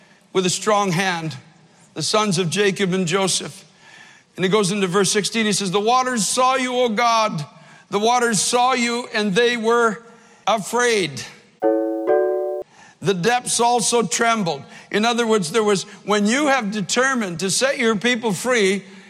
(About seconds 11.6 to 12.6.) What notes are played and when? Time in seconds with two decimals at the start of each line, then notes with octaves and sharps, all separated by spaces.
11.62 E4 A4 C#5 F#5
12.07 F#4 A4 D5 F#5